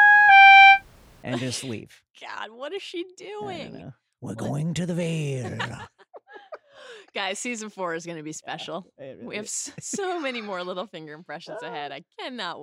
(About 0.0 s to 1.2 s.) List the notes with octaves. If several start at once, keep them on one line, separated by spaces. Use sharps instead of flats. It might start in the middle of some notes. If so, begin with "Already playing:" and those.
Already playing: G#5
G5